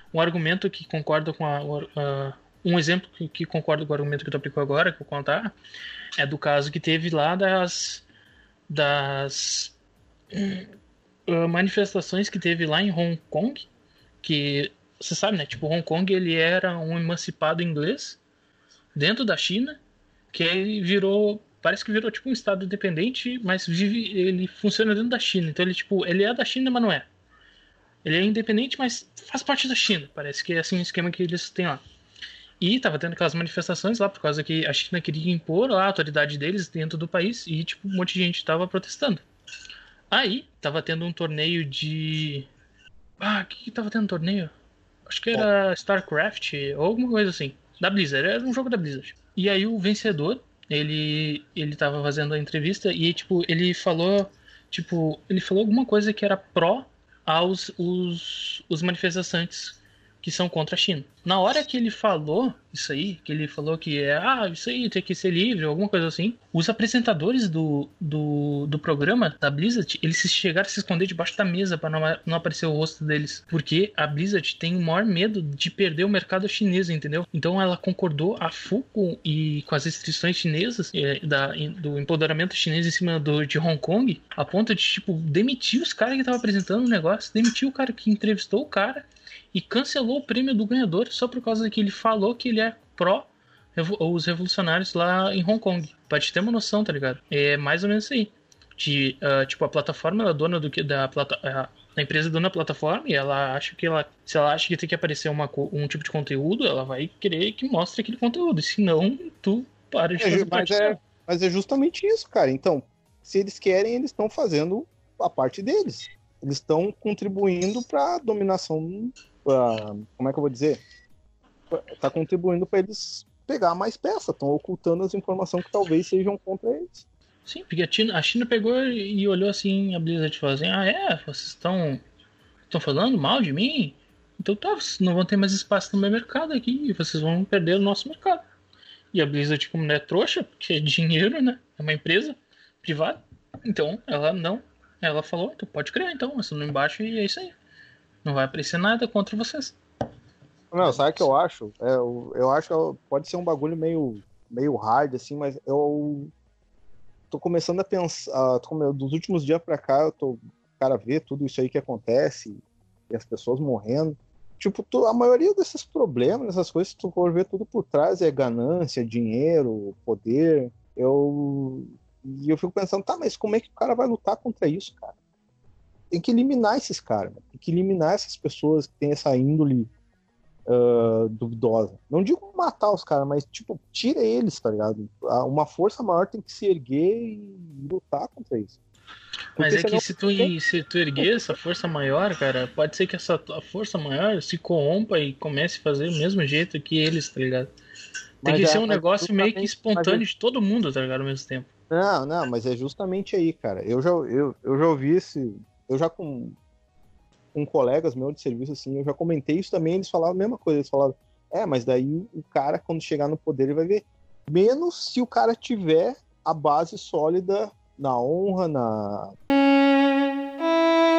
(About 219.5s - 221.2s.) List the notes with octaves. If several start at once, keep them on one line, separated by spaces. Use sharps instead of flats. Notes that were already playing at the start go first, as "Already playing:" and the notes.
Already playing: C#4
E4